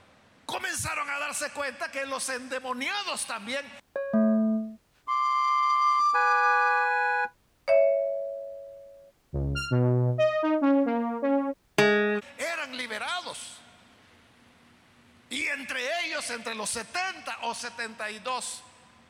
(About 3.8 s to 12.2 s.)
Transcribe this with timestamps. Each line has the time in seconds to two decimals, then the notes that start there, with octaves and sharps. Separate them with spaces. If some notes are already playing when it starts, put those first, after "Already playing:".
3.96 C#5
4.13 A3
5.08 C6 D6
6.14 B4 G#5
7.68 C#5 E5
9.33 C#2
9.55 F6
9.70 B2
10.18 D#5
10.42 D#4
10.61 C#4
10.86 A#3
11.22 C#4
11.78 G#3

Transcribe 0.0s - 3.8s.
comenzaron a darse cuenta que los endemoniados también